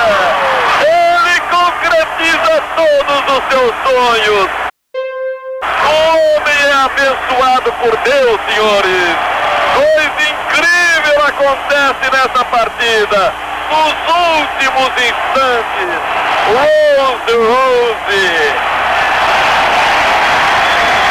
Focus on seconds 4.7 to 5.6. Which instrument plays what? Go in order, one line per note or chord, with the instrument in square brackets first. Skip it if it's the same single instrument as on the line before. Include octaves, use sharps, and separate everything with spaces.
[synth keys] C5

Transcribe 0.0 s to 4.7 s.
Ele concretiza todos os seus sonhos.